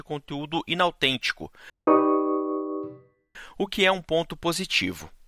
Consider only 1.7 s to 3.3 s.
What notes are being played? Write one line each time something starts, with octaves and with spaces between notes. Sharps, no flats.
D#4 G4 B4 D5 C#6 D#6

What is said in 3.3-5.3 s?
o que é um ponto positivo.